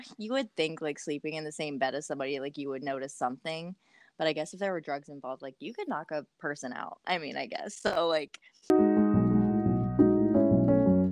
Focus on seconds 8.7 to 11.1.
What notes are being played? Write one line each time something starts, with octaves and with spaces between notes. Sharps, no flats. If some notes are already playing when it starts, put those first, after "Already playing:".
Already playing: D#4 F#4
G#3
G#3
B1
G#3
A2
B1
B1
G#3 D#4 F#4
A2
G#3 C#4 E4
B1
A3 C#4
F#2